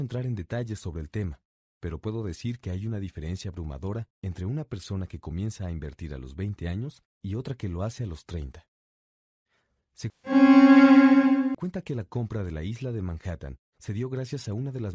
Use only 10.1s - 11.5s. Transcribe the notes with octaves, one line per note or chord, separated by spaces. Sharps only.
C4 C#4